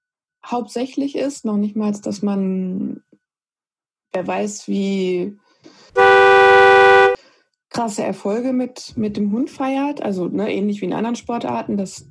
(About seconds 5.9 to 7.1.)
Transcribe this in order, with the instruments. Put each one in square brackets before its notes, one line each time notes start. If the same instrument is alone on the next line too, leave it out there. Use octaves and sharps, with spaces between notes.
[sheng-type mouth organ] G4 B4